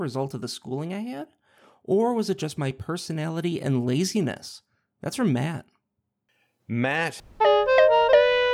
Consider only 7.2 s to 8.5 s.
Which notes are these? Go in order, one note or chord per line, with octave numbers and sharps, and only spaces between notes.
A4
G#4 D5
C5
D#5
A#4
C5
B4 D5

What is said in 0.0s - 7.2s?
a result of the schooling I had? Or was it just my personality and laziness? That's from Matt. Matt,